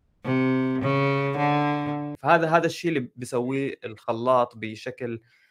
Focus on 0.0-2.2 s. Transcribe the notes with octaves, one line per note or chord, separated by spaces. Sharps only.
C3
C#3
D3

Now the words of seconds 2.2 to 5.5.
فهذا هذا الشيء اللي بيسويه الخلاط بشكل